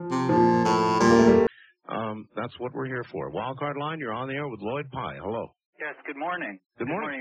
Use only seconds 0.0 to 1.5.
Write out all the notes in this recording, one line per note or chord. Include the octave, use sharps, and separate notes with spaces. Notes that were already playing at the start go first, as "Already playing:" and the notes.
Already playing: F3
C3
A#2 F3
A2
A#2 G3
A#3
A3
G3